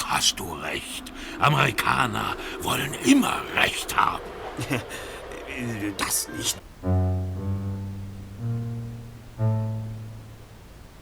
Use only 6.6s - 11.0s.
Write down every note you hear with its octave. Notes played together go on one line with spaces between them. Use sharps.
F#2
G2
A#2
A2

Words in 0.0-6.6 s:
hast du recht. Amerikaner wollen immer Recht haben. Das nicht,